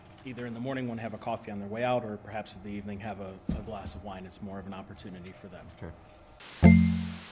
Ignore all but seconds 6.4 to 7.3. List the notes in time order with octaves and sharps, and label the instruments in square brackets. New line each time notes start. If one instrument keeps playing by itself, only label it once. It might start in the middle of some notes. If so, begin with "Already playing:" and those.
[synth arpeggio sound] F2 F3 A3 C7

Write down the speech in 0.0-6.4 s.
either in the morning want to have a coffee on their way out, or perhaps in the evening have a, a glass of wine. It's more of an opportunity for them. okay.